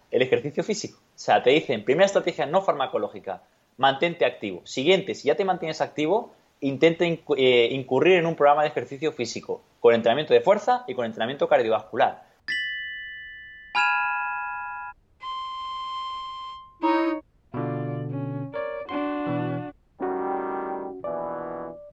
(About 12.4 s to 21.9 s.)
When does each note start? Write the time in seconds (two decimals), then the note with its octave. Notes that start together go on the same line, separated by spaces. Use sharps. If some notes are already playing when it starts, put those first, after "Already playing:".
12.48 A6 B6 F#7
13.75 G#5 B5 F6 G#6 D#7 E7
15.22 C6
16.82 D#4 E4 C#5
17.54 B2 D3 F4 D5
18.10 C#4
18.54 A#4 C#5 D5
18.89 D4 F#4 C6
19.27 B2 E3
20.01 A2 D#3 G3 C#4 F#4
21.04 A#1 B2 E3 D5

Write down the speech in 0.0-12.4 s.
el ejercicio físico. O sea, te dicen, primera estrategia no farmacológica, mantente activo. Siguiente, si ya te mantienes activo, intenta eh, incurrir en un programa de ejercicio físico, con entrenamiento de fuerza y con entrenamiento cardiovascular.